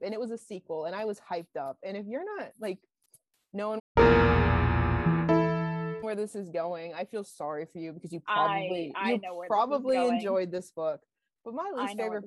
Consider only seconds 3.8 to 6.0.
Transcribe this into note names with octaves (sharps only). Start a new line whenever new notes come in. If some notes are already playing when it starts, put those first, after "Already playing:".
E1 A#1 E2 A#2 G#4 A#4
E3
E4 A4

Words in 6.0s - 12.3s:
where this is going, I feel sorry for you because you probably I, I you probably enjoyed this book. But my least favorite